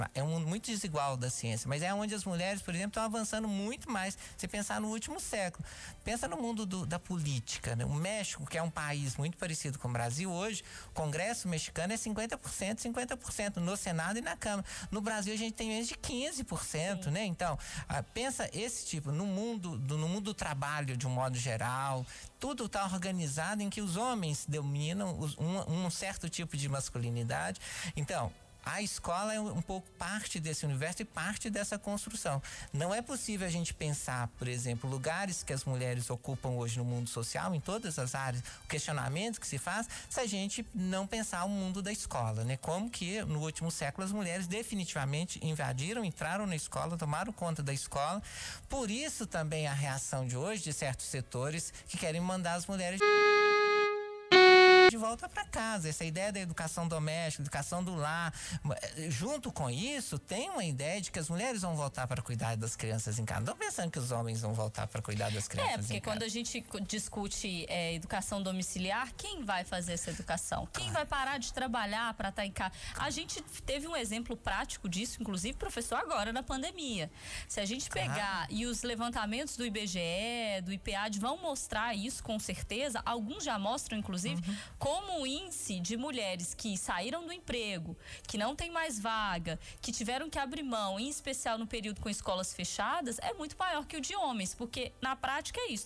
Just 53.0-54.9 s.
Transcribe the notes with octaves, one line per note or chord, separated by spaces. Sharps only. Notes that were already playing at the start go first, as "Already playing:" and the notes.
Already playing: G#4
F#4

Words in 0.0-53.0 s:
mais é um mundo muito desigual da ciência, mas é onde as mulheres, por exemplo, estão avançando muito mais. Se pensar no último século, pensa no mundo do, da política, né? O México, que é um país muito parecido com o Brasil hoje, o Congresso mexicano é 50%, 50% no Senado e na Câmara. No Brasil a gente tem menos de 15%, Sim. né? Então, pensa esse tipo no mundo do, no mundo do trabalho de um modo geral, tudo está organizado em que os homens dominam um, um certo tipo de masculinidade. Então, a escola é um pouco parte desse universo e parte dessa construção. Não é possível a gente pensar, por exemplo, lugares que as mulheres ocupam hoje no mundo social, em todas as áreas, o questionamento que se faz, se a gente não pensar o mundo da escola, né? Como que no último século as mulheres definitivamente invadiram, entraram na escola, tomaram conta da escola. Por isso também a reação de hoje de certos setores que querem mandar as mulheres